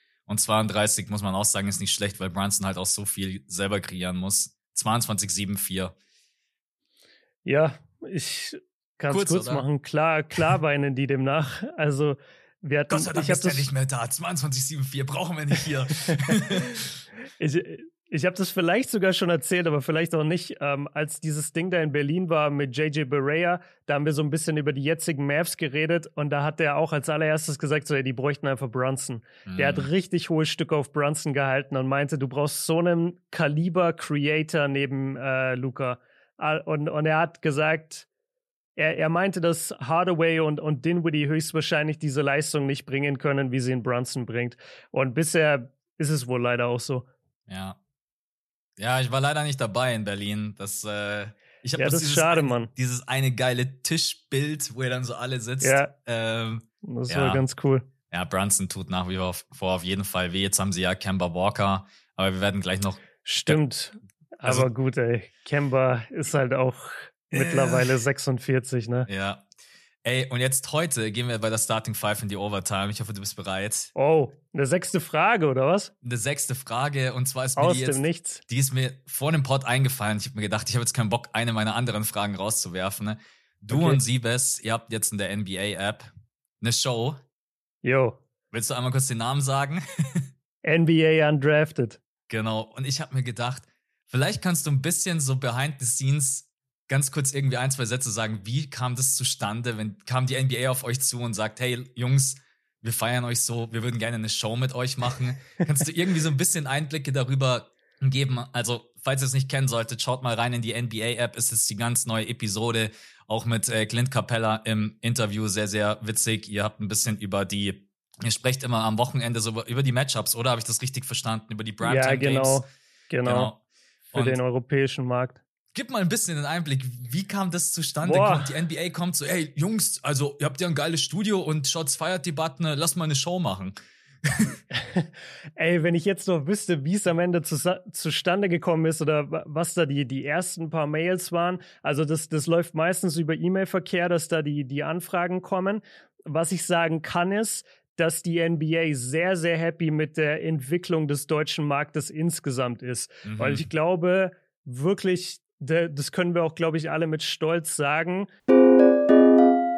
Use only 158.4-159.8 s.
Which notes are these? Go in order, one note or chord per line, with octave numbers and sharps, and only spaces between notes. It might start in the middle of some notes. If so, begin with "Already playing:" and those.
C4 F4 G#4 C5
D5
C4 F4 G#4 D#5
F5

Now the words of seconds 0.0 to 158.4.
Und 32 muss man auch sagen, ist nicht schlecht, weil Brunson halt auch so viel selber kreieren muss. 22, 7, 4. Ja, ich Kannst kurz, kurz machen. Klar, klar weinen die demnach. Also, wir hatten, Gott sei Dank ist der nicht mehr da. 2274 brauchen wir nicht hier. ich, Ich habe das vielleicht sogar schon erzählt, aber vielleicht auch nicht. Ähm, als dieses Ding da in Berlin war mit JJ Barea, da haben wir so ein bisschen über die jetzigen Mavs geredet und da hat der auch als allererstes gesagt, so, ey, die bräuchten einfach Brunson. Mhm. Der hat mhm. richtig hohe Stücke auf Brunson gehalten und meinte, du brauchst so einen Kaliber Creator neben äh, Luca. Und, und er hat gesagt, er, er meinte, dass Hardaway und, und Dinwiddie höchstwahrscheinlich diese Leistung nicht bringen können, wie sie in Brunson bringt. Und bisher ist es wohl leider auch so. Ja, ja, ich war leider nicht dabei in Berlin. Das, äh, ich habe ja, das, das ist schade, Mann. Dieses eine geile Tischbild, wo ihr dann so alle sitzt. Ja. Ähm, das ja. war ganz cool. Ja, Brunson tut nach wie vor auf jeden Fall weh. Jetzt haben sie ja Kemba Walker, aber wir werden gleich noch. Stimmt. Also, aber gut, ey. Kemba ist halt auch mittlerweile 46, ne? Ja. Ey, und jetzt heute gehen wir bei der Starting Five in die Overtime. Ich hoffe, du bist bereit. Oh, eine sechste Frage, oder was? Eine sechste Frage. Und zwar ist mir Aus die jetzt, dem Nichts. die ist mir vor dem Pod eingefallen. Ich habe mir gedacht, ich habe jetzt keinen Bock, eine meiner anderen Fragen rauszuwerfen. Ne? Du okay. und Siebes, ihr habt jetzt in der NBA-App eine Show. Jo. Willst du einmal kurz den Namen sagen? NBA Undrafted. Genau. Und ich habe mir gedacht, vielleicht kannst du ein bisschen so behind the scenes ganz kurz irgendwie ein, zwei Sätze sagen, wie kam das zustande? Wenn kam die NBA auf euch zu und sagt, hey Jungs, wir feiern euch so, wir würden gerne eine Show mit euch machen. Kannst du irgendwie so ein bisschen Einblicke darüber geben? Also, falls ihr es nicht kennen solltet, schaut mal rein in die NBA-App. Es ist die ganz neue Episode, auch mit äh, Clint Capella im Interview, sehr, sehr witzig. Ihr habt ein bisschen über die, ihr sprecht immer am Wochenende so über die Matchups, oder? Habe ich das richtig verstanden? Über die Primetime Ja, genau, genau. genau. Für und den europäischen Markt. Gib mal ein bisschen den Einblick, wie kam das zustande? Boah. Die NBA kommt so, ey Jungs, also ihr habt ja ein geiles Studio und Shots feiert die Button, lass mal eine Show machen. ey, wenn ich jetzt noch wüsste, wie es am Ende zu, zustande gekommen ist oder was da die, die ersten paar Mails waren. Also das, das läuft meistens über E-Mail-Verkehr, dass da die, die Anfragen kommen. Was ich sagen kann ist, dass die NBA sehr, sehr happy mit der Entwicklung des deutschen Marktes insgesamt ist. Mhm. Weil ich glaube, wirklich das können wir auch, glaube ich, alle mit Stolz sagen.